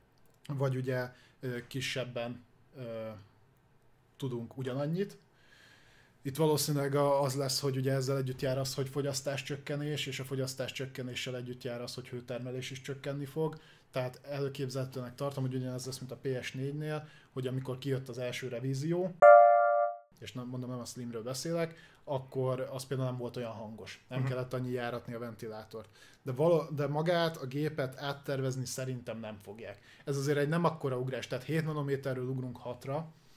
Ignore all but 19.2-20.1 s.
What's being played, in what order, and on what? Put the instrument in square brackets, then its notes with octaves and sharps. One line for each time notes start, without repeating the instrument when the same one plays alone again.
[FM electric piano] D5 F5